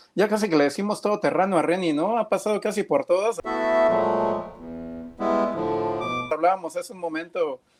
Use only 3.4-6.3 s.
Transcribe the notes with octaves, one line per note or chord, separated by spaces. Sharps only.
A3 B3 E4 F#4 A4 E5
A#2 F3 F#3 G#3 A3
E2
G3 G#3 B3 E4
A2 D3 F3
B2 D6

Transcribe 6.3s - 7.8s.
Hablábamos hace un momento